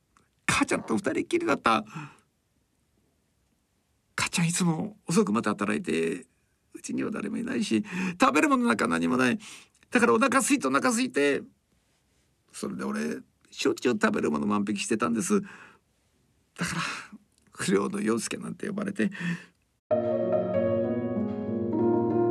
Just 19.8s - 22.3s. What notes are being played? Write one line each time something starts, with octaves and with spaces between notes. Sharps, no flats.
A#2 D#5
C#5
F#3
D#5
A#2 C#5
B3
G#3
A#2
D#4
A#2 F4
D#4
A#2 F4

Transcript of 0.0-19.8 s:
母ちゃんと二人っきりだった。母ちゃんいつも遅くまで働いてうちには誰もいないし食べるものなんか何もない。だからお腹すいてお腹すいてそれで俺しょっちゅう食べるもの万引きしてたんです。だから不良の洋介なんて呼ばれて